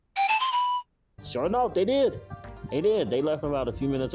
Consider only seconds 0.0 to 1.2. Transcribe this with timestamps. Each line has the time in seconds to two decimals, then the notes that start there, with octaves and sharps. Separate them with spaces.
0.16 G5
0.28 A5
0.40 C6
0.52 B5